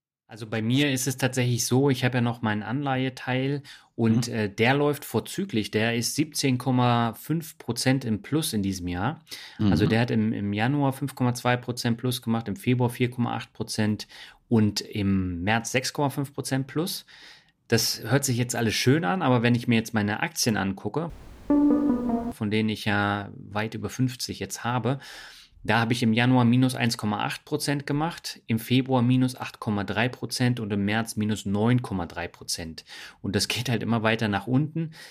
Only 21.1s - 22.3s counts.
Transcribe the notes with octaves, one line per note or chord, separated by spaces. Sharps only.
D4
B3
B3
A#3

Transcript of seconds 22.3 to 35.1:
von denen ich ja weit über 50 jetzt habe, da habe ich im Januar minus 1,8 Prozent gemacht, im Februar minus 8,3 Prozent und im März minus 9,3 Prozent. Und das geht halt immer weiter nach unten.